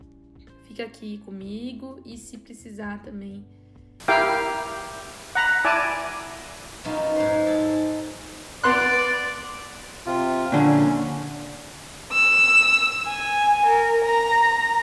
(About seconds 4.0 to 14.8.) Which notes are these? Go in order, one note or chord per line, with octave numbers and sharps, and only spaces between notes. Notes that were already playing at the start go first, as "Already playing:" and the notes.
E4 G4 A#4 F5 G5 D6
F#5 A#5 B5
E4 D5 G#5 A5 D6
F#2 B2 D#4 F4
G#2 C5
G#4 A4
B3 D5 C6 F#6
C3 F4
A#2 D3 C#4
E6
G#5
A#4
A#5